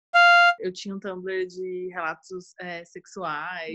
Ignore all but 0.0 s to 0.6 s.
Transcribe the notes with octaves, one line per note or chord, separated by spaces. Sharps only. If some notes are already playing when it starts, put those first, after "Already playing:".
F5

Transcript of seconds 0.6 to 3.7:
eu tinha um Tumblr de relatos é, sexuais.